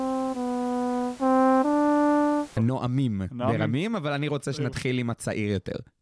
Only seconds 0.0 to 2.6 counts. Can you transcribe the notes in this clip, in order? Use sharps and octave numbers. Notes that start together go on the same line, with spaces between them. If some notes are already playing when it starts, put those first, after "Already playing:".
Already playing: C4
B3
C4
D4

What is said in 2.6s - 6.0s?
הנועמים נועמים. ברמים, אבל אני רוצה שנתחיל עם הצעיר יותר.